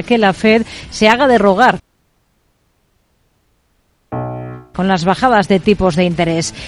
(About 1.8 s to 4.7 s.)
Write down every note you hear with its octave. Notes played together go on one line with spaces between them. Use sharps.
B1